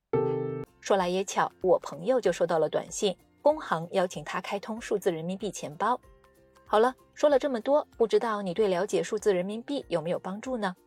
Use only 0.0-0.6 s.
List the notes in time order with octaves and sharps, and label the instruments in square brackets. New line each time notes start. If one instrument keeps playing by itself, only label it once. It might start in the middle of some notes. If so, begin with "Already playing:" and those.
[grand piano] C3 D#3 G4 A4